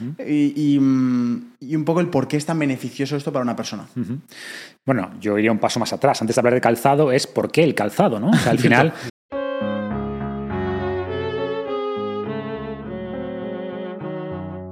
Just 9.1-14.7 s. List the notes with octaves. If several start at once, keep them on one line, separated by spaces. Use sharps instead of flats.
C#4 C5
G#2
C#2 G#4
C#2
F#2 F#4
F#3
C3 A4
C#4
C4 G#4
G#2
C#3 A3
C#2
A2 F#3
C4
G#3
G#3
D#3 F#3
F#2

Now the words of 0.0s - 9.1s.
y, un poco el por qué es tan beneficioso esto para una persona. Bueno, yo iría un paso más atrás. Antes de hablar de calzado, es por qué el calzado, ¿no? O sea, al final